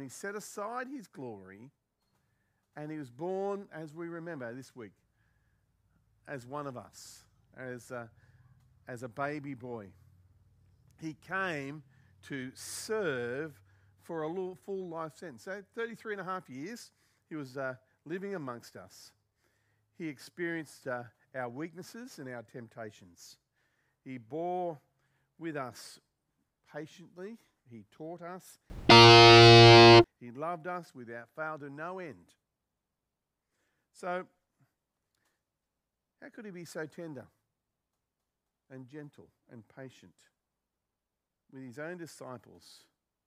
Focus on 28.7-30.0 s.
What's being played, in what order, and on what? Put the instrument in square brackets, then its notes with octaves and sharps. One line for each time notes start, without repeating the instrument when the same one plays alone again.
[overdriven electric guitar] F4 A#4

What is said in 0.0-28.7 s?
He set aside his glory and he was born, as we remember this week, as one of us, as a, as a baby boy. He came to serve for a full life sentence. So, 33 and a half years, he was uh, living amongst us. He experienced uh, our weaknesses and our temptations. He bore with us patiently. He taught us.